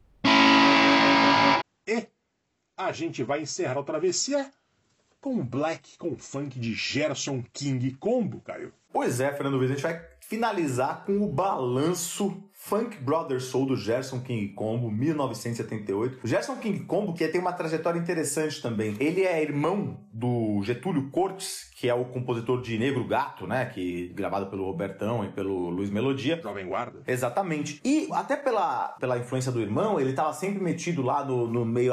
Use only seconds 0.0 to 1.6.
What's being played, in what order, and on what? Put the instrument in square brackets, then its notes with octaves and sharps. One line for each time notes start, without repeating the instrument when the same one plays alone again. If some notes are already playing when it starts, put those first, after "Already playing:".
[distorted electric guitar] C#4 E4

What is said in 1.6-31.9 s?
e a gente vai encerrar a travessia com black, com funk de Gerson King Combo, Caio. Pois é, Fernando Luiz, a gente vai finalizar com o balanço Funk Brother Soul do Gerson King Combo, 1978. O Gerson King Combo, que tem uma trajetória interessante também. Ele é irmão do Getúlio Cortes, que é o compositor de Negro Gato, né? Que gravado pelo Robertão e pelo Luiz Melodia. Jovem Guarda. Exatamente. E até pela, pela influência do irmão, ele estava sempre metido lá no, no meio